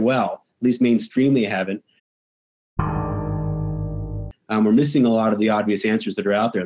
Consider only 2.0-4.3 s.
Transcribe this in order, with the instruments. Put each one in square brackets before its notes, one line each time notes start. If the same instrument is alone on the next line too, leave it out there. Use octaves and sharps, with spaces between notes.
[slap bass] G#1 G2 D3 D#3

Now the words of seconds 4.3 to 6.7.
Um, we're missing a lot of the obvious answers that are out there.